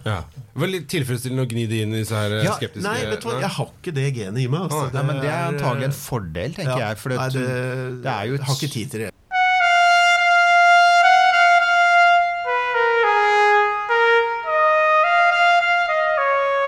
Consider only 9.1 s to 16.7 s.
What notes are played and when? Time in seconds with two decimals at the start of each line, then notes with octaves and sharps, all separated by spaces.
9.33 F#5
9.61 F5
10.18 F5
11.04 F#5
11.32 F5
11.60 F5
12.46 B4
12.74 A#4
13.04 G#4
13.90 A#4
14.46 D#5
15.04 F5
15.32 F5
15.61 F5
15.89 D#5
16.18 C#5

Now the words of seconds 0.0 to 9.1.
Ja. Det var litt tilfredsstillende å gni det inn i disse her eh, Ja, skeptiske Nei, vet du hva, jeg har ikke det genet i meg. Altså. Nei, men det er antagelig en fordel, tenker Ja. jeg. For Nei, det, det, det er jo et jeg har ikke tid til det.